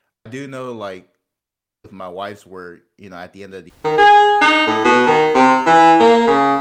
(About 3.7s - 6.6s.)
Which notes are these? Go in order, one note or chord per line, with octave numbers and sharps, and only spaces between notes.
D#3
G#4
D#4
A2
B2
D#3
C3
E3
A#3
C#3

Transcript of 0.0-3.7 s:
I do know, like, with my wife's work, you know, at the end of the